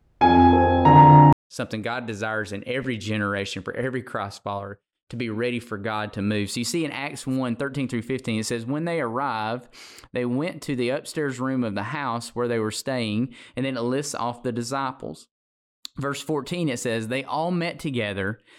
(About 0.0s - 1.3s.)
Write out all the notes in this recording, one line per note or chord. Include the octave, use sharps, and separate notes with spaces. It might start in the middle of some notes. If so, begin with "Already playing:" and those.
F2 G#5
C4
D3 A#5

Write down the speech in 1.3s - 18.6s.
something God desires in every generation for every Christ follower to be ready for God to move. So you see in Acts 1 13 through 15, it says, When they arrived, they went to the upstairs room of the house where they were staying, and then it lists off the disciples. Verse 14, it says, They all met together